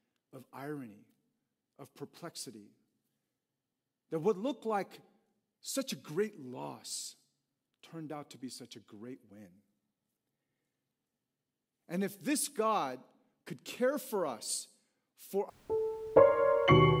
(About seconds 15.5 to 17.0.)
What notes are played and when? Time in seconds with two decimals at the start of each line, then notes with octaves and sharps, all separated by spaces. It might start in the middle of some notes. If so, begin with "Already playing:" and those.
15.70 A4
16.16 A#4 C#5 D5 C6
16.68 D#2 B2 C#6 C7 F#7